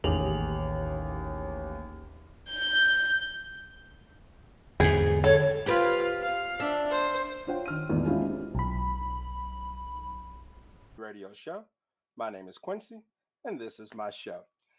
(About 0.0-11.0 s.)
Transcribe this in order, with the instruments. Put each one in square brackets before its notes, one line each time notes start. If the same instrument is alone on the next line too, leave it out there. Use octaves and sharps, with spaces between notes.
[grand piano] A1 D#2 G4 G#4 F7 F#7
[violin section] G6
[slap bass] E2 G#2 [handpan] D3 [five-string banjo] G#4
[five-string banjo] A4 [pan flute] C#5
[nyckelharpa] F4 F5 [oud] G4 B4
[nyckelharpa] F5
[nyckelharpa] D4 [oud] E5
[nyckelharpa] C5
[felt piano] D4 F4 C5 C#5 F#5 G5
D#3 F6 D#7
A#1 E2 A2 D#3 G#3
G#3 C#4 D4 E4 F4 G4
C4
[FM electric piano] B1 B5